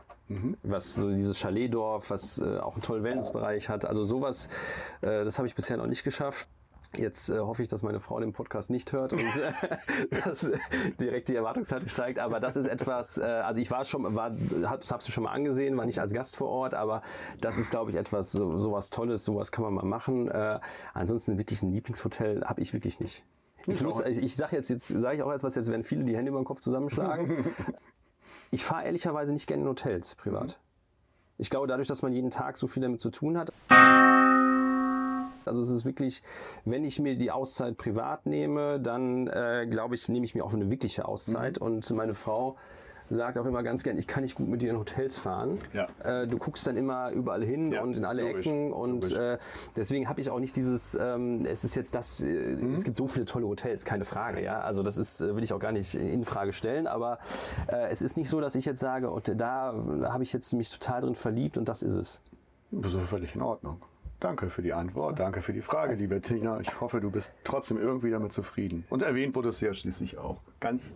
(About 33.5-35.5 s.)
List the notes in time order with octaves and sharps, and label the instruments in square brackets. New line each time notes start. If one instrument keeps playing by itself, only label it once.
[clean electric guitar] C4 F#4 D#5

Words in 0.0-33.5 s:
Mhm. Was so dieses Chaletdorf, was äh, auch einen tollen Wellnessbereich hat. Also sowas, äh, das habe ich bisher noch nicht geschafft. Jetzt äh, hoffe ich, dass meine Frau den Podcast nicht hört und äh, dass äh, direkt die Erwartungshaltung steigt. Aber das ist etwas, äh, also ich war schon, war, hab, hab's schon mal angesehen, war nicht als Gast vor Ort, aber das ist, glaube ich, etwas, so, sowas Tolles, sowas kann man mal machen. Äh, ansonsten wirklich ein Lieblingshotel habe ich wirklich nicht. Ich, muss, ich, ich sage jetzt, jetzt sage ich auch etwas, jetzt werden viele die Hände über den Kopf zusammenschlagen. ich fahre ehrlicherweise nicht gerne in Hotels privat. Ich glaube, dadurch, dass man jeden Tag so viel damit zu tun hat,